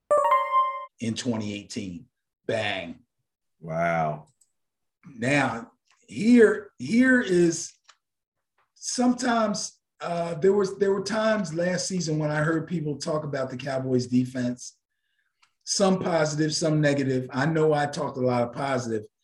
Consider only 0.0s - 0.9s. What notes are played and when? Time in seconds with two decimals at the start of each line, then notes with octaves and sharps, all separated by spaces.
0.11 D5
0.18 C#5
0.24 A#5
0.31 C6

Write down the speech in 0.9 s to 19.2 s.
in 2018. Bang. Wow. Now, here, here is sometimes uh, there was there were times last season when I heard people talk about the Cowboys defense, some positive, some negative. I know I talked a lot of positive,